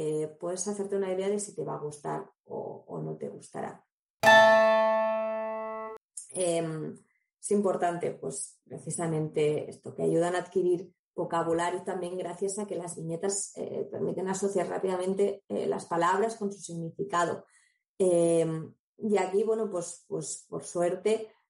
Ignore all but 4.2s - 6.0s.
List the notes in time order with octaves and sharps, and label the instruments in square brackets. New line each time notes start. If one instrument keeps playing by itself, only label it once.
[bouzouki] A3 A5